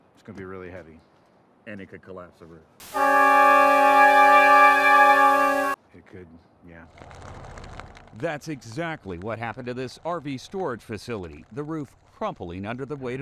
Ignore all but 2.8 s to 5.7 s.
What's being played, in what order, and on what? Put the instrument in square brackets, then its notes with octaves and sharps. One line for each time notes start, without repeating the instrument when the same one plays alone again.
[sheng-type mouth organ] C#4 G4 [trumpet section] D5 G#5